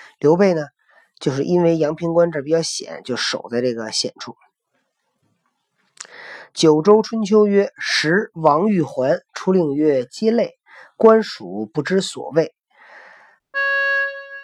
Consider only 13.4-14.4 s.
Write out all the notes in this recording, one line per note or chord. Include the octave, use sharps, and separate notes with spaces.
C#5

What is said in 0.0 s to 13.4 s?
刘备呢，就是因为阳平关这比较险，就守在这个险处。九州春秋曰：“时王玉环出令曰：‘皆累，官属不知所谓。’”